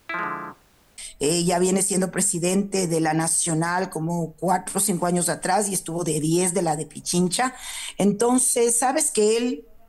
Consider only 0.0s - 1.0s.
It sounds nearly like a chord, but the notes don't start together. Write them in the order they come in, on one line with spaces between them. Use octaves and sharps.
E4 F3 G#3 D3